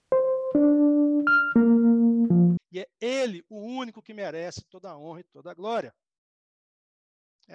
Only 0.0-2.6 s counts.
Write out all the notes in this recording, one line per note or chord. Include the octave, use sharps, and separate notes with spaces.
C5
D4
F6
A#3
F3